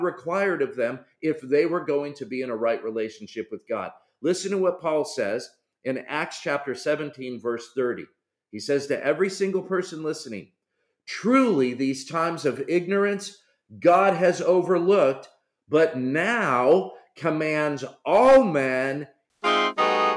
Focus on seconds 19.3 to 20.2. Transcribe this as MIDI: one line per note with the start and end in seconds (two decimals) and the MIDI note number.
19.44 19.67 56
19.44 19.67 60
19.44 19.67 63
19.44 19.67 65
19.44 19.67 76
19.44 19.67 84
19.78 20.13 55
19.78 20.13 57
19.78 20.13 59
19.78 20.13 63
19.78 20.13 66
19.78 20.13 68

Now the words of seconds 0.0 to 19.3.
required of them if they were going to be in a right relationship with God. Listen to what Paul says in Acts chapter 17, verse 30. He says to every single person listening, Truly, these times of ignorance God has overlooked, but now commands all men